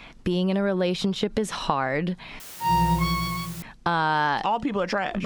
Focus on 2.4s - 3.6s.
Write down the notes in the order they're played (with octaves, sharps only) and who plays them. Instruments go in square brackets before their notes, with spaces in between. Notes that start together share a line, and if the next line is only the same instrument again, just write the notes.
[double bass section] B1 E3 F3 [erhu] A#5
[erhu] C#6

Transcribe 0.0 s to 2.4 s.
Being in a relationship is hard.